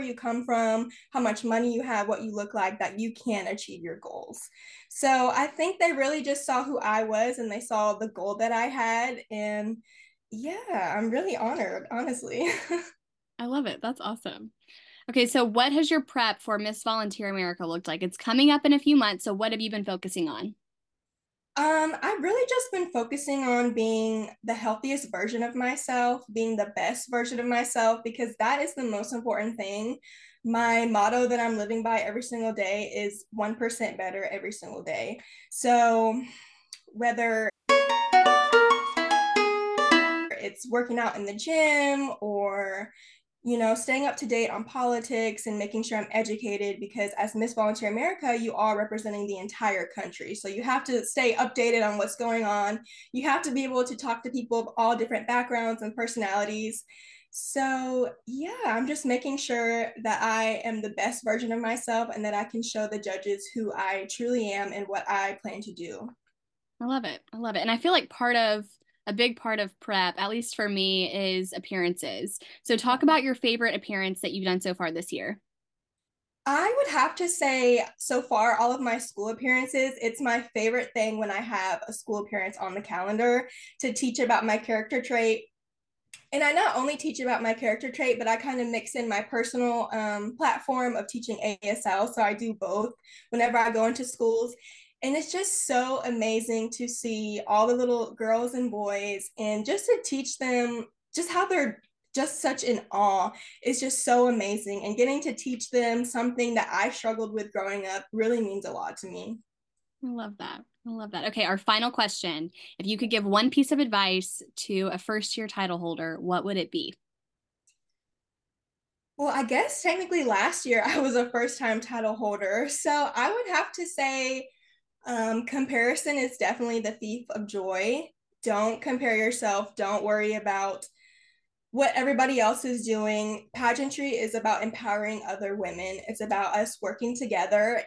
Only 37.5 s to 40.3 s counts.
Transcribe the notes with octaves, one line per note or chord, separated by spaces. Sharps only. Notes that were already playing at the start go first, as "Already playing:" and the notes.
C#5
A#5
F#4
D5
A#4
C#6
E4
G#5
G#4
D5
E4